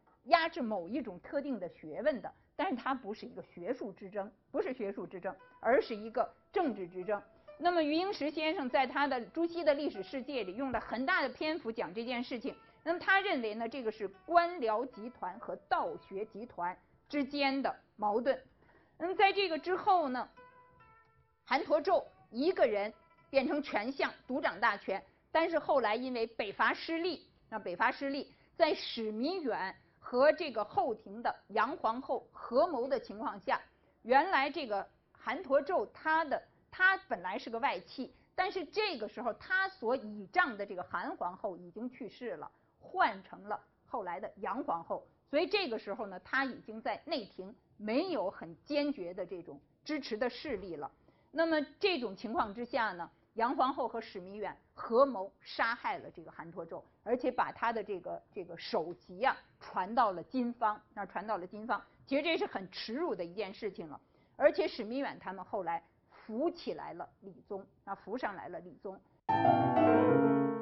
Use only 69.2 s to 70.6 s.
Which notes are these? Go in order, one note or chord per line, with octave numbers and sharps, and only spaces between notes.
A1 G5 A5
B2 F5 G5
B2
G#2 E5 F#5
A#4 C5
A3
B4
C#3 A#4
A3